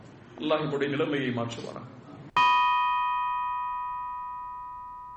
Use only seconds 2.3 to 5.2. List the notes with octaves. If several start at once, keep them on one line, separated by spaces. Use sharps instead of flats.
B5 C#6 D#6 A#6 D#7 G7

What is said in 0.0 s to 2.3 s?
அல்லாஹ் நம்முடைய நிலைமையை மாற்றுவானாக.